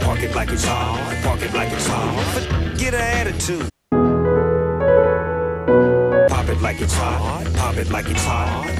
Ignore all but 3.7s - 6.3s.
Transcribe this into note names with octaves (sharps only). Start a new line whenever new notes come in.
E2 B2 G#3 G#4
B4
A4
C#5
B4
A4
B4
B2 F#3 B4
C#5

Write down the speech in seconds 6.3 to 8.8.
Pop it like it's hot. Pop it like it's hot.